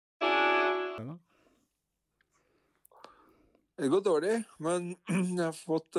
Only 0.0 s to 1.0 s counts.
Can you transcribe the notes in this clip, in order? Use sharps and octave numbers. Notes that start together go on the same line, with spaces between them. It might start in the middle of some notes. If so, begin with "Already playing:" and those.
C#4 D4 E4 F#4 G#4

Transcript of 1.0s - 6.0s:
det, da? Det går dårlig, men jeg har fått